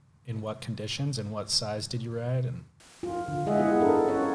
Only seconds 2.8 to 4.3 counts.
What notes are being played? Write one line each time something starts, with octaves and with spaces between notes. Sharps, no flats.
F4
D3
G#3 F4 G#4 D#5 E5 F#5
B3 E4 G4 F#5
D4 A4 A#4
C#4 F4 C#5 F#5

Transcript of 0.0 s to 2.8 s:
In what conditions and what size did you ride? And